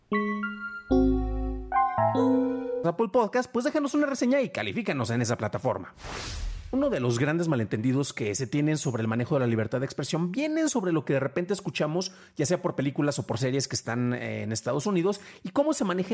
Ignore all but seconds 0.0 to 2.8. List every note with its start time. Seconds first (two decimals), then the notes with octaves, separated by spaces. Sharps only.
0.12 G#3 C#6 B6
0.43 F6
0.90 G#1 C4 F#4
1.72 F#5 G5 C6
1.98 A2 E5 G#5 A#5
2.15 C4 A#4 B4